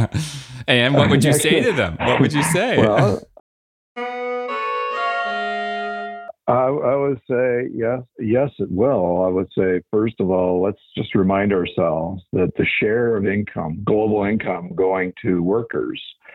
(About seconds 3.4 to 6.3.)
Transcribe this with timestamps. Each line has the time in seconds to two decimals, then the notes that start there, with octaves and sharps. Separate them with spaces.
3.97 B3
4.48 A4 B4 C#5
4.91 D#5 F5
5.26 G#3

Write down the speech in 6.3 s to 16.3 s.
I, I, would say, yes, yes, it will. I would say, first of all, let's just remind ourselves that the share of income, global income going to workers,